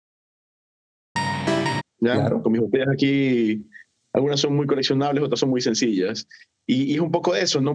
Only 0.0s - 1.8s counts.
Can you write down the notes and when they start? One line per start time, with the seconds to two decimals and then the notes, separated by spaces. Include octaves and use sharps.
1.16 G2 C#3 A#5
1.47 G3 E4
1.65 A#2 D3 A#5